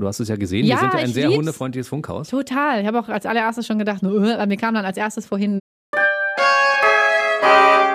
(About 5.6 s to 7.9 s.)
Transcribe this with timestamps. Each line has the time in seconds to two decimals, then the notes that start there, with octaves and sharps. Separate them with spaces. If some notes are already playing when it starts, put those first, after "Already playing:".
5.93 D5 G5
6.38 C#5 F5 G#5
6.82 G#4 C#5 E5
7.42 G#3 C#4 G4 D#5 B5 D6